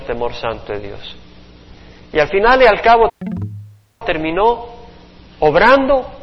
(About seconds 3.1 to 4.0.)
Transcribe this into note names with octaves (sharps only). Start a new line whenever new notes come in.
F#3
A3
F3
G2
G#2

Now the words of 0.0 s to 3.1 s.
temor santo de Dios. Y al final y al cabo